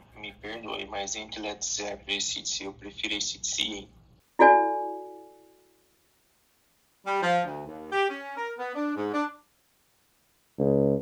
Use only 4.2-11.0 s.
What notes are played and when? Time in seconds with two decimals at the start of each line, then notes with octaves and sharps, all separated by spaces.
4.39 E4 F#4 A4 D5 G#5
7.06 G3
7.23 F3
7.45 D2
7.66 D#2
7.92 G4
8.09 C#4
8.38 A#4
8.58 B3
8.75 D4
8.96 G#2
9.13 D4
10.59 C#2